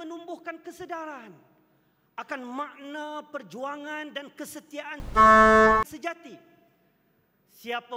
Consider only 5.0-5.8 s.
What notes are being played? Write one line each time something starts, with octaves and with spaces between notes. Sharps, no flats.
A3 A4